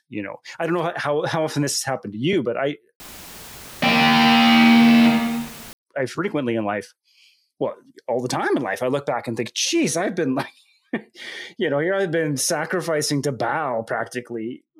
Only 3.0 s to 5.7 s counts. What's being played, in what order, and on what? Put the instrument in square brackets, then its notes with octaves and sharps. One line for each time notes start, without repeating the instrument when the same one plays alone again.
[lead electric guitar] A#3 G5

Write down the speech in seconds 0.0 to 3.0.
You know, I don't know how how often this has happened to you, but I